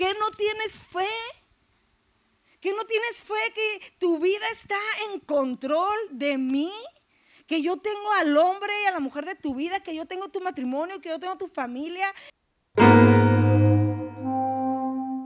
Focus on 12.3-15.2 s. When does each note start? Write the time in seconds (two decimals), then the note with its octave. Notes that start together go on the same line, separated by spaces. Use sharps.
12.78 G#2 G#3 A#3 B3
14.21 C4